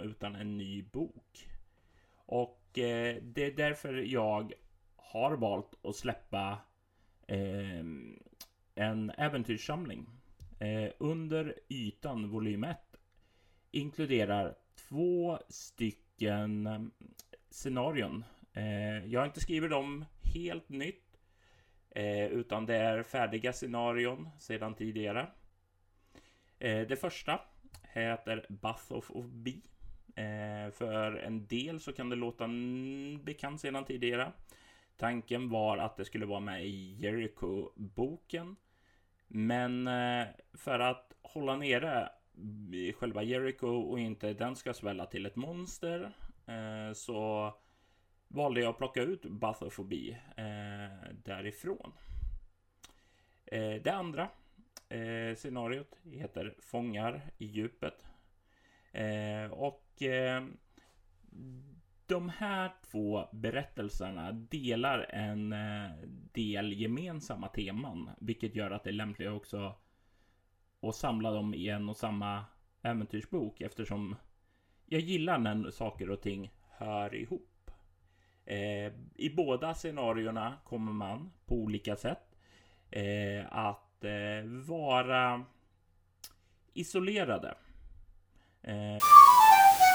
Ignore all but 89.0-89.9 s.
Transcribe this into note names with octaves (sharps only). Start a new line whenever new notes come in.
D6
C#6
B5
A5
G5
F#5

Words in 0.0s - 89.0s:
utan en ny bok. Och Eh, det är därför jag har valt att släppa eh, en äventyrssamling. Eh, under ytan volym 1 inkluderar två stycken ehm, scenarion. Eh, jag har inte skrivit dem helt nytt Eh, utan det är färdiga scenarion sedan tidigare. Eh, det första heter Bath of Bee. Eh, för en del så kan det låta bekant sedan tidigare. Tanken var att det skulle vara med i Jericho-boken. Men eh, för att hålla nere själva Jericho och inte den ska svälla till ett monster eh, så valde jag att plocka ut Bathofobi eh, därifrån. Eh, det andra eh, scenariot heter Fångar i djupet. Eh, och eh, de här två berättelserna delar en eh, del gemensamma teman, vilket gör att det är lämpligt också att samla dem i en och samma äventyrsbok eftersom jag gillar när saker och ting hör ihop. Eh, I båda scenarierna kommer man på olika sätt eh, att eh, vara isolerade Eh,